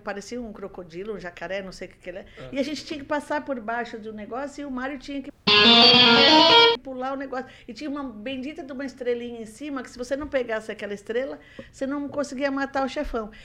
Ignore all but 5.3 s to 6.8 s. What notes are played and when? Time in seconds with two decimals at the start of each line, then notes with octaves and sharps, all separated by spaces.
5.48 G#3
5.65 A#3
5.82 B3
5.94 B3
6.05 A#3
6.16 C#4
6.28 D#4
6.39 E4
6.50 A#4